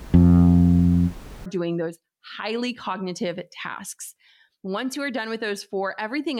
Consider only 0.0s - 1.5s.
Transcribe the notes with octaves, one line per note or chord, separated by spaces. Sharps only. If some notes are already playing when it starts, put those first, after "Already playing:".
F2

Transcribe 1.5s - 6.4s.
doing those highly cognitive tasks. Once you are done with those four, everything